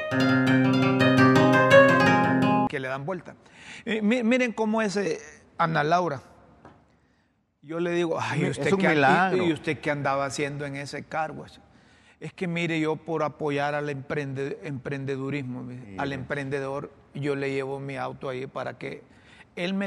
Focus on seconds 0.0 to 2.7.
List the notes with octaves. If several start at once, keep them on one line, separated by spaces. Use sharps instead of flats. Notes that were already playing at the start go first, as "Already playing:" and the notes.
Already playing: D#5
C3
F5
C3
C3 G5
G3
F5
G3
C3 D#5
C3 G4
G#3 D#4
C3 C5
C3 C#5
F3 C5
G#4
G#3 A#4
C3
G#3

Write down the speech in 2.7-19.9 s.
que le dan vuelta. Eh, miren cómo es eh, Ana Laura yo le digo, ay, ¿usted, qué, ¿y usted qué andaba haciendo en ese cargo? Es que mire, yo por apoyar al emprendedurismo, al emprendedor, yo le llevo mi auto ahí para que él me